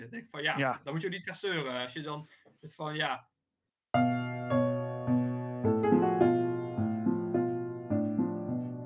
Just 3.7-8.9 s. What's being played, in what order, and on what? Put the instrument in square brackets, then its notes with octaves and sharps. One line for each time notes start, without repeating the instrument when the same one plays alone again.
[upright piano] B2 F5
B2 C#5
B2
A2 A4
G#4
F3
F#4
B2 F4
A2
F3
B2 F4
A2 D4
F3
B2